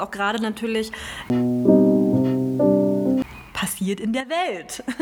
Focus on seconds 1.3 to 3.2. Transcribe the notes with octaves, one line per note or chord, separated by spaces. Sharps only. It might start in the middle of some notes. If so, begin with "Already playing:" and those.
Already playing: B2
G3 C4 D#4
C3
G3 D4
C4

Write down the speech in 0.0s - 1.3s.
auch gerade natürlich